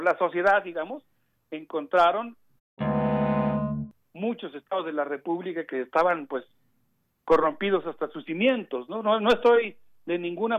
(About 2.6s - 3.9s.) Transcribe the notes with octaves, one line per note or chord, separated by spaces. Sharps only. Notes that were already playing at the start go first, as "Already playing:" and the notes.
D2 C3 E3 G#3 B3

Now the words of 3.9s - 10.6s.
muchos estados de la República que estaban pues corrompidos hasta sus cimientos, ¿no? No, no estoy de ninguna